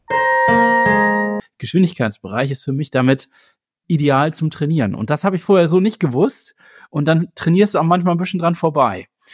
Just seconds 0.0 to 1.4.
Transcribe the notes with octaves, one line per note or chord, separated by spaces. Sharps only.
C5 A#5
A#3
G#3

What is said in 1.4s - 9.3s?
Geschwindigkeitsbereich ist für mich damit ideal zum Trainieren. Und das habe ich vorher so nicht gewusst. Und dann trainierst du auch manchmal ein bisschen dran vorbei.